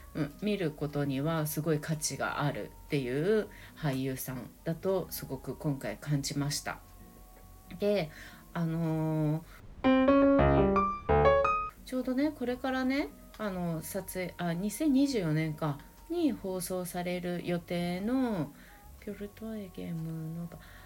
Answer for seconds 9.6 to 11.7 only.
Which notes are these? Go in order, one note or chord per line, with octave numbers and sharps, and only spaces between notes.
C4
C#4
C#4
C#2
G3
D6
D2
C#5
D#6